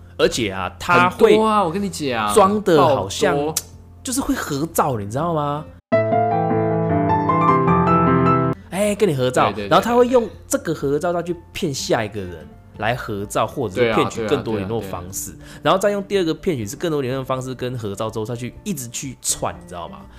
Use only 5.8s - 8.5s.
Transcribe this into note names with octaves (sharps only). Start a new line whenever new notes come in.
A2 E5
A2 F5
E3 G5
A2
E3
G2
G2 A5
E3 C6
D6
C3 C6
F2 D6
E3 E6
C3
E3 E6